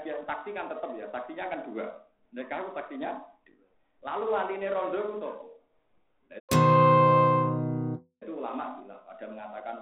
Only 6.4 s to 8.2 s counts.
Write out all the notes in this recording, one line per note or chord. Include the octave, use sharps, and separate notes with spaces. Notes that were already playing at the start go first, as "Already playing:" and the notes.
B2 D#3 C5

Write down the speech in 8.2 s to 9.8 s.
itu ulama bilang, ada mengatakan